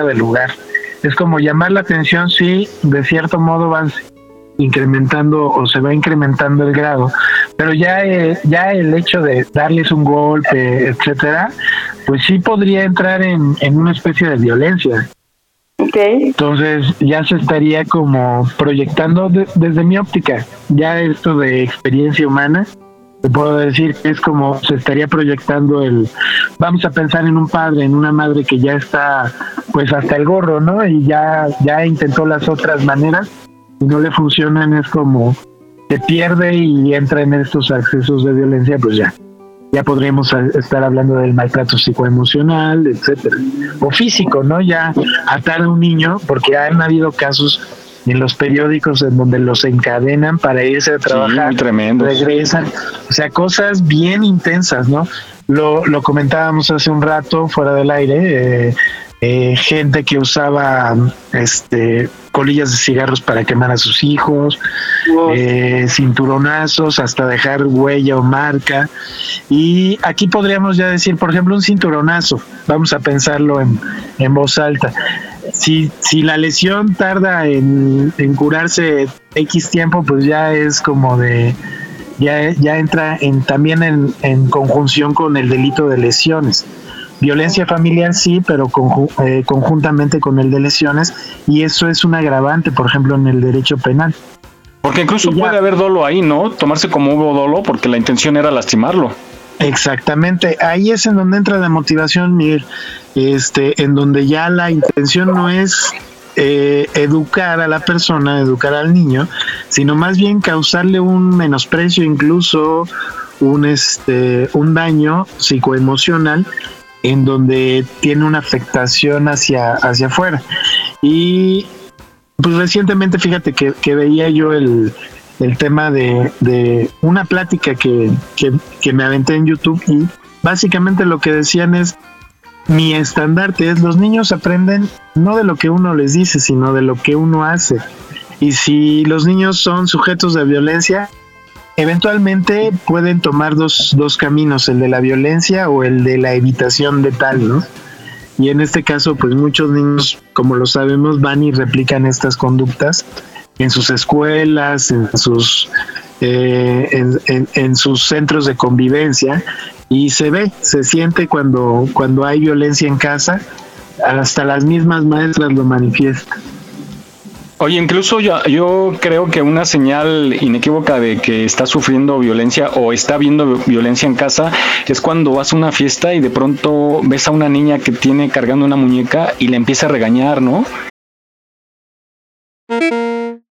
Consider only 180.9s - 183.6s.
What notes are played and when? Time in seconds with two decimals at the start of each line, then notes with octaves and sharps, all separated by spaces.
182.70 A#3
182.81 E4
182.91 A#3